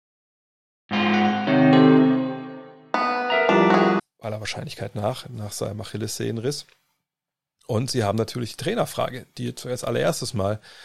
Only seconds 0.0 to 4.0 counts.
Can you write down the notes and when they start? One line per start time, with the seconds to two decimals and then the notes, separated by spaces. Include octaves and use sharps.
0.91 G#2 C4 F4
1.14 F#5
1.47 C3 D#3 C#5
1.73 G4 A4 C5
2.94 B3
3.30 A#4 E5 A#5
3.49 F3 G3 D4 E4
3.70 F#4 G#4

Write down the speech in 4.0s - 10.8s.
aller Wahrscheinlichkeit nach, nach seinem Achillessehnenriss. Und sie haben natürlich die Trainerfrage, die zuerst allererstes Mal